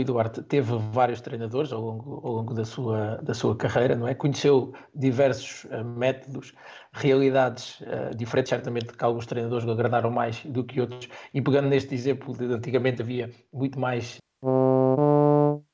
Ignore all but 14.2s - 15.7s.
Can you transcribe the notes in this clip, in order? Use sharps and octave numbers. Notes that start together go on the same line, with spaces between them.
C3
D3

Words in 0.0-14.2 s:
Duarte teve vários treinadores ao longo, ao longo da, sua, da sua carreira, não é? Conheceu diversos uh, métodos, realidades uh, diferentes, certamente que alguns treinadores lhe agradaram mais do que outros. E pegando neste exemplo de antigamente havia muito mais